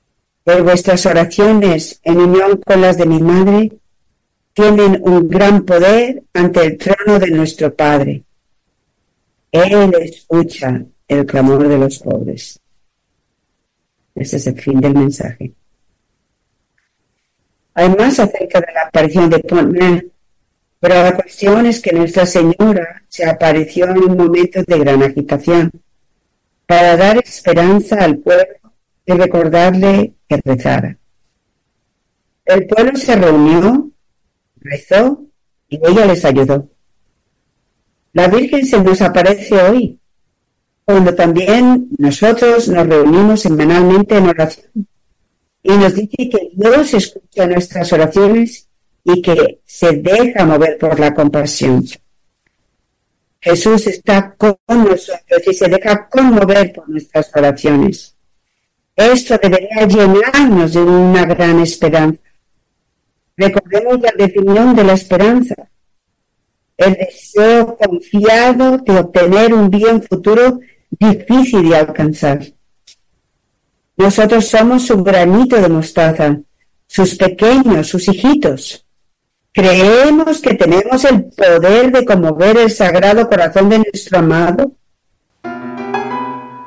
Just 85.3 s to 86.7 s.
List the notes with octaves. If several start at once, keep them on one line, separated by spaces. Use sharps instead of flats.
B2 F4 F5
B2
B2 G4 G5
B2 G#4 G#5
C3 B4 B5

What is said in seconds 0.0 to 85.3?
Por vuestras oraciones en unión con las de mi madre tienen un gran poder ante el trono de nuestro Padre. Él escucha el clamor de los pobres. Este es el fin del mensaje. Hay más acerca de la aparición de Pontmer pero la cuestión es que Nuestra Señora se apareció en un momento de gran agitación para dar esperanza al pueblo y recordarle que rezara. El pueblo se reunió, rezó y ella les ayudó. La Virgen se nos aparece hoy, cuando también nosotros nos reunimos semanalmente en oración y nos dice que Dios escucha nuestras oraciones y que se deja mover por la compasión. Jesús está con nosotros y se deja conmover por nuestras oraciones. Esto debería llenarnos de una gran esperanza. Recordemos la definición de la esperanza. El deseo confiado de obtener un bien futuro difícil de alcanzar. Nosotros somos su granito de mostaza, sus pequeños, sus hijitos. Creemos que tenemos el poder de conmover el sagrado corazón de nuestro amado.